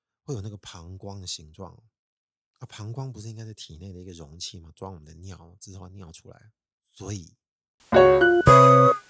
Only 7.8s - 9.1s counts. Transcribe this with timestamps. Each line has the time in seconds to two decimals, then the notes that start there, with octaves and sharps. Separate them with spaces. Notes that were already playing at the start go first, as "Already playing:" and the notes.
7.92 C#2 F#4 C#5
8.21 F4 F#6
8.47 C3 B4 C#5 D#6